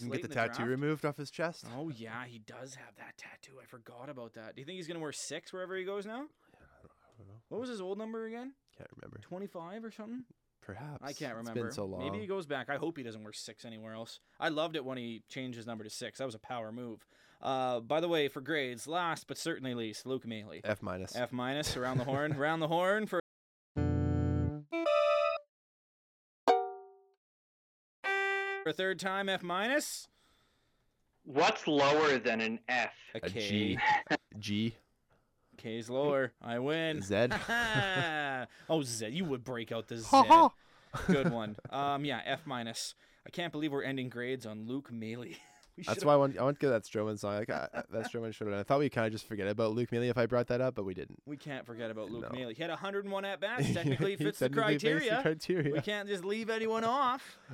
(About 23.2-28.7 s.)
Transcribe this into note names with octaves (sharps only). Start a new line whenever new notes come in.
F2 B2 D3
E4
D5 E5 D#6
G4 A#4 F#5
G4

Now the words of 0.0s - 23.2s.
gonna get the the tattoo draft. removed off his chest. Oh yeah, he does have that tattoo. I forgot about that. Do you think he's gonna wear six wherever he goes now? I don't know. What was his old number again? Can't remember. Twenty-five or something? Perhaps. I can't It's remember. been so long. Maybe he goes back. I hope he doesn't wear six anywhere else. I loved it when he changed his number to six. That was a power move. Uh, by the way, for grades, last but certainly least, Luke Maile. F minus. F minus around the horn. around the horn for